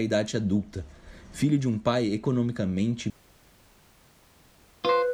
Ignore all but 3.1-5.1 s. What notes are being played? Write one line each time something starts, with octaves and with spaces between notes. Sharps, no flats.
F4 B4 C5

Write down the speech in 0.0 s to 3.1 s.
idade adulta, filho de um pai economicamente